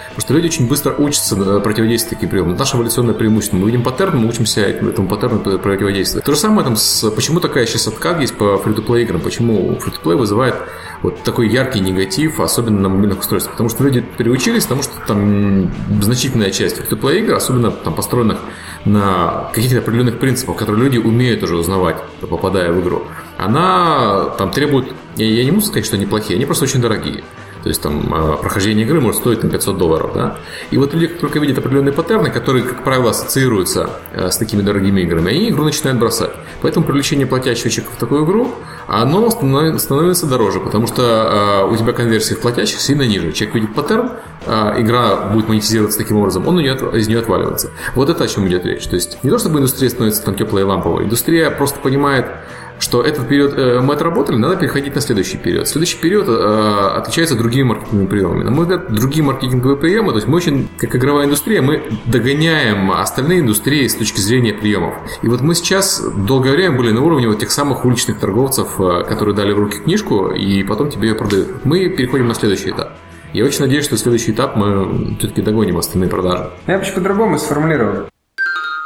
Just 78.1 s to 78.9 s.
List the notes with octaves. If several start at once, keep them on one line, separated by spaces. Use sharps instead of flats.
G6
F6
D#6
F6